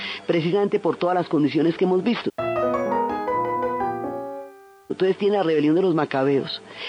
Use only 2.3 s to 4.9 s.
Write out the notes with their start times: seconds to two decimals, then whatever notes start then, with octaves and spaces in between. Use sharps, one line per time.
2.38 A#2 E5 E6
2.56 D#5 D#6
2.62 B3
2.74 C#5 C#6
2.86 G#3
2.91 A#4 A#5
3.09 D#4 G#4 G#5
3.27 B4 B5
3.33 A#2
3.45 B4 B5
3.56 B3
3.62 B4 B5
3.80 A#2 G4 G5
4.04 C#4